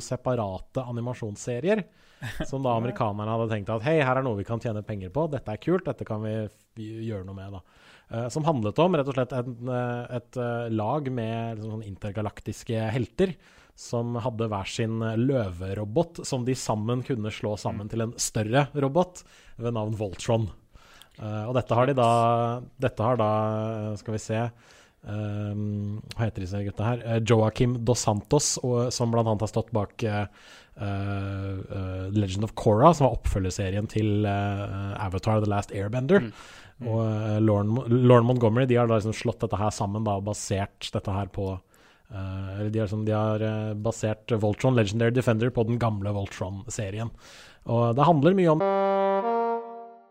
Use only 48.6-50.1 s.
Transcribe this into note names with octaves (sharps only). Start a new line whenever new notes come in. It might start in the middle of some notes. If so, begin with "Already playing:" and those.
Already playing: G3
A#3